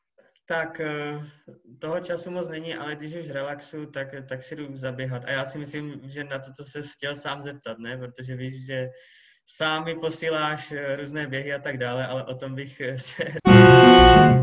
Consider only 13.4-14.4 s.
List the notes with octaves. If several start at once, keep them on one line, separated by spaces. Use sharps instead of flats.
A#2 F3 G3 F#4
C3
B3
A#1
D#3 G#3 A#3
C3